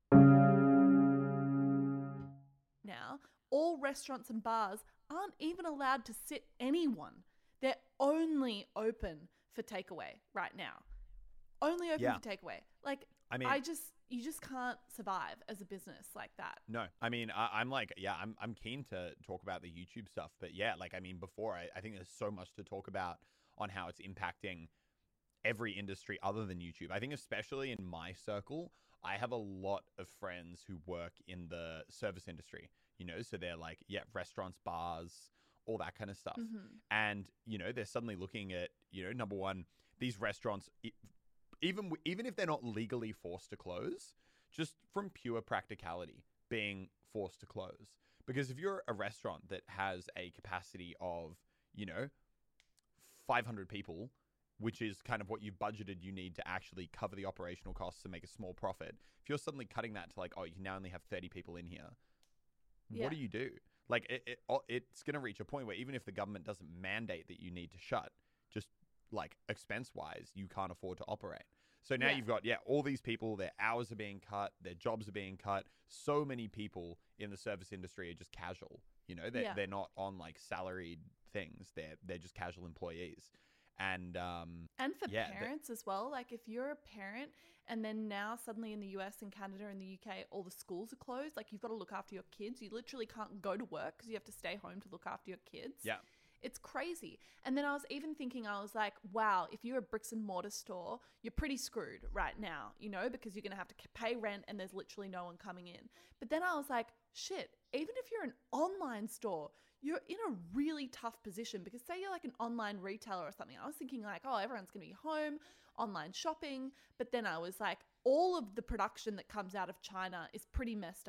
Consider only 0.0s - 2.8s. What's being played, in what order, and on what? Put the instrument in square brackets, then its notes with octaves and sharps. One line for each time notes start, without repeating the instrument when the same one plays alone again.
[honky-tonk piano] C#3 G3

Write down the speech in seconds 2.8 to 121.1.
now, all restaurants and bars aren't even allowed to sit anyone. They're only open for takeaway right now. Only open Yeah. for takeaway. Like I mean- I just you just can't survive as a business like that. No, I mean, I, I'm like, yeah, I'm, I'm keen to talk about the YouTube stuff, but yeah, like, I mean, before, I, I think there's so much to talk about on how it's impacting every industry other than YouTube. I think, especially in my circle, I have a lot of friends who work in the service industry, you know, so they're like, yeah, restaurants, bars, all that kind of stuff. Mm-hmm. And, you know, they're suddenly looking at, you know, number one, these restaurants, even even if they're not legally forced to close, just from pure practicality, being forced to close. Because if you're a restaurant that has a capacity of, you know, 500 people, which is kind of what you've budgeted you need to actually cover the operational costs and make a small profit, if you're suddenly cutting that to like, oh, you can now only have 30 people in here, Yeah. what do you do? Like, it, it, it's going to reach a point where even if the government doesn't mandate that you need to shut, just like expense wise, you can't afford to operate. So now Yeah. you've got, yeah, all these people, their hours are being cut, their jobs are being cut. So many people in the service industry are just casual. You know, they're, Yeah. they're not on like salaried things, they're, they're just casual employees. And um, And for Yeah, the- parents as well. Like if you're a parent and then now suddenly in the US and Canada and the UK, all the schools are closed, like you've got to look after your kids. You literally can't go to work because you have to stay home to look after your kids. Yeah. It's crazy. And then I was even thinking, I was like, wow, if you're a bricks and mortar store, you're pretty screwed right now, you know, because you're going to have to pay rent and there's literally no one coming in. But then I was like, shit, even if you're an online store, you're in a really tough position because say you're like an online retailer or something. I was thinking like, oh, everyone's going to be home, online shopping, but then I was like, all of the production that comes out of China is pretty messed